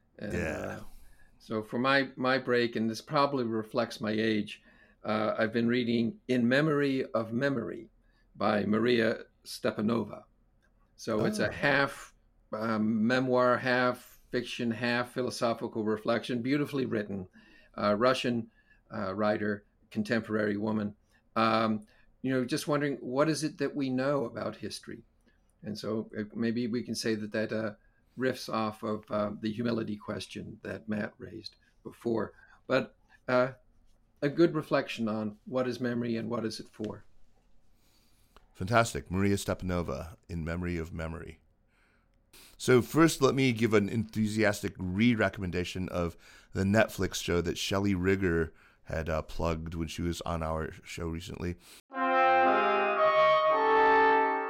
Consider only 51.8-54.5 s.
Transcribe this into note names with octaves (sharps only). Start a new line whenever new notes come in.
C4 F4
G#3 G4 F5 D#6
D#5 C#6
C#4 D#4 G4 A4